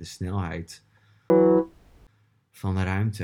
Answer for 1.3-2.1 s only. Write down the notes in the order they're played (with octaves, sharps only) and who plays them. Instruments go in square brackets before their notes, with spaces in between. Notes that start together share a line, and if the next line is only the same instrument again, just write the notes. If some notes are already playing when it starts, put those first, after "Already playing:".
Already playing: [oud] E3 F#3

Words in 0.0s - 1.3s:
De snelheid